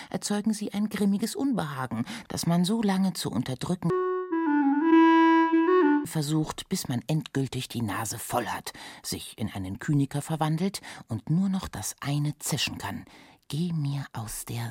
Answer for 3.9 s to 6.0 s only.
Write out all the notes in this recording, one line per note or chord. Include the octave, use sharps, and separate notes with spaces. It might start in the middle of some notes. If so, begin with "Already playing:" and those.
Already playing: F#4
E4
D4
C#4
D4
E4
E4
E4
F#4
D4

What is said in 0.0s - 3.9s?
erzeugen sie ein grimmiges Unbehagen, das man so lange zu unterdrücken